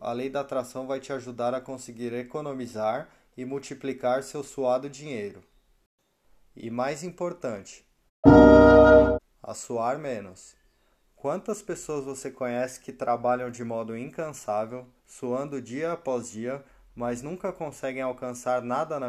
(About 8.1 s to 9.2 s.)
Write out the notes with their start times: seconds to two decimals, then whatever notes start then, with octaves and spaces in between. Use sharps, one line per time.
8.25 C2 G2 B2 A#4 D#5